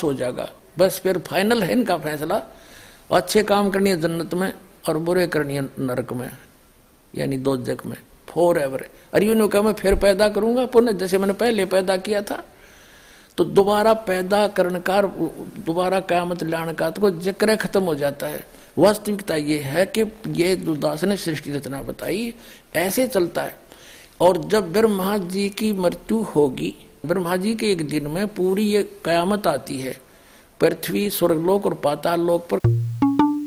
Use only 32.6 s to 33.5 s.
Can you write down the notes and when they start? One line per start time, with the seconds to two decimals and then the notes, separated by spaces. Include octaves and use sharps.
32.64 A#2
33.02 C#4
33.19 D4